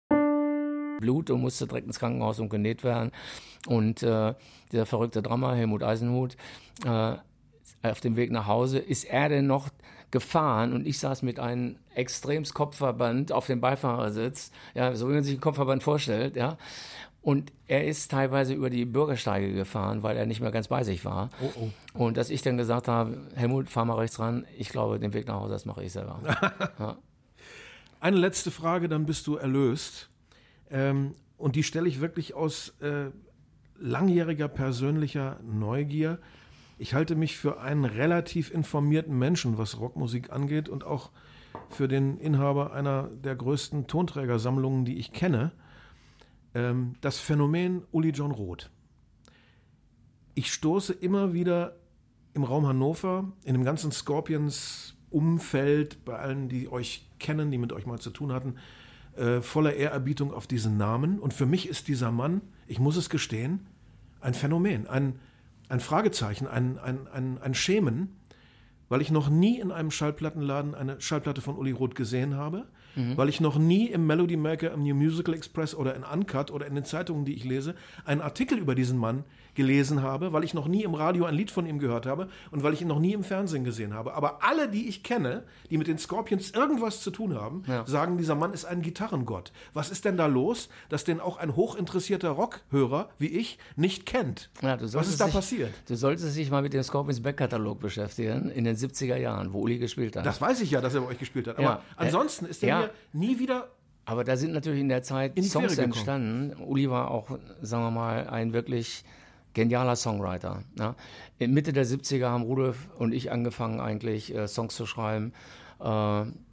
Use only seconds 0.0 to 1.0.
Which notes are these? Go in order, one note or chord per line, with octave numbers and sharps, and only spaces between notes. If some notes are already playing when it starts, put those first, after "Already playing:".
D4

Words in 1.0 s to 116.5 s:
Blut und musste direkt ins Krankenhaus und genäht werden. Und äh, dieser verrückte Drama, Helmut Eisenhut, äh, auf dem Weg nach Hause ist er denn noch gefahren und ich saß mit einem extrems Kopfverband auf dem Beifahrersitz, ja, so wie man sich einen Kopfverband vorstellt, ja. Und er ist teilweise über die Bürgersteige gefahren, weil er nicht mehr ganz bei sich war. Oh, oh. Und dass ich dann gesagt habe, Helmut, fahr mal rechts ran. Ich glaube, den Weg nach Hause, das mache ich selber. ja. Eine letzte Frage, dann bist du erlöst. Ähm, und die stelle ich wirklich aus äh, langjähriger persönlicher Neugier. Ich halte mich für einen relativ informierten Menschen, was Rockmusik angeht und auch für den Inhaber einer der größten Tonträgersammlungen, die ich kenne ähm, das Phänomen Uli John Roth. Ich stoße immer wieder im Raum Hannover, in dem ganzen Scorpions-Umfeld, bei allen, die euch kennen, die mit euch mal zu tun hatten, äh, voller Ehrerbietung auf diesen Namen. Und für mich ist dieser Mann, ich muss es gestehen, ein Phänomen, ein, ein Fragezeichen, ein, ein, ein, ein Schämen, weil ich noch nie in einem Schallplattenladen eine Schallplatte von Uli Roth gesehen habe, mhm. weil ich noch nie im Melody Maker, im New Musical Express oder in Uncut oder in den Zeitungen, die ich lese, einen Artikel über diesen Mann gelesen habe, weil ich noch nie im Radio ein Lied von ihm gehört habe und weil ich ihn noch nie im Fernsehen gesehen habe. Aber alle, die ich kenne, die mit den Scorpions irgendwas zu tun haben, ja. sagen, dieser Mann ist ein Gitarrengott. Was ist denn da los, dass den auch ein hochinteressierter Rockhörer wie ich nicht kennt? Ja, Was ist da sich, passiert? Du solltest dich mal mit dem Scorpions Backkatalog beschäftigen. In den 70er Jahren, wo Uli gespielt hat. Das weiß ich ja, dass er bei euch gespielt hat. Aber ja. ansonsten ist er ja. mir nie wieder aber da sind natürlich in der Zeit in Songs entstanden. Uli war auch, sagen wir mal, ein wirklich genialer Songwriter. Ja. In Mitte der 70er haben Rudolf und ich angefangen eigentlich äh, Songs zu schreiben, äh,